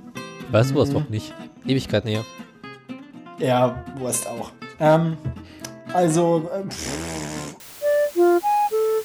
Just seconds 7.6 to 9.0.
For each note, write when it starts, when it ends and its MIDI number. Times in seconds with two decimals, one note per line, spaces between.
7.82 8.05 74
8.16 8.37 65
8.43 8.66 80
8.71 8.98 69